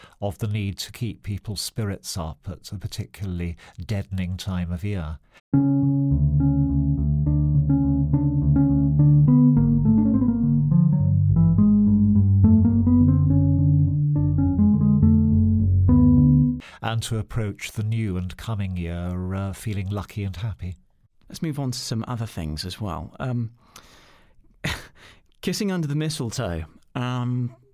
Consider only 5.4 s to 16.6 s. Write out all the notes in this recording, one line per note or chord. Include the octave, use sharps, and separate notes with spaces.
C#3 C#4
C#3
D2
C#3 C#4
D2
D2
D2 D4
C#3
C#4
D2
C#3 D4
D2
C#4
D2
D3 D4
D3 B3
G#1 A#3
G#1 A3
D4
C#4
G#1 C4
B3
A#3
D3
D3 F3
F#3
G2
G#1
E3
G#1 G#3
G2
G2
F2 A3
A#3
F#1
B3
D3
C4
F#1 C#4
D3
D3
F#1 D4
C#4
F2
G#3
D3
G#3
F2 A3
F#1
F#1
D2 B3
D3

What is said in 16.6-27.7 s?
and to approach the new and coming year uh, feeling lucky and happy. Let's move on to some other things as well. Um, kissing under the mistletoe. Um,